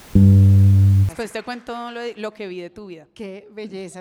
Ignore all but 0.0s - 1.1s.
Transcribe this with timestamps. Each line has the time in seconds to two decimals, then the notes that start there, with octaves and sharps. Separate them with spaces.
0.15 G2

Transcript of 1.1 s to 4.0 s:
Después te cuento lo que vi de tu vida. Qué belleza.